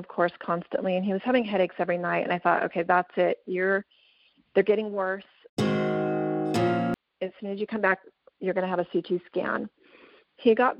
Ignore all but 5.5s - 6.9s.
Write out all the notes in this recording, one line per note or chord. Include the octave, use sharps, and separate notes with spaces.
D#3 G#3 C4 F#4
A#2 F3 A#3 C#4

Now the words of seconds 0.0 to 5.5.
of course, constantly. And he was having headaches every night. And I thought, okay, that's it. You're they're getting worse.